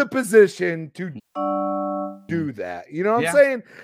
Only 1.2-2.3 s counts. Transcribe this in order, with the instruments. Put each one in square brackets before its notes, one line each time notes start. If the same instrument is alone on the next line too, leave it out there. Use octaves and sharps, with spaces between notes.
[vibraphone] G3 D4 D5 F#5 C#6 E6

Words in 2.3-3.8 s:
do that. You know what yeah. I'm saying?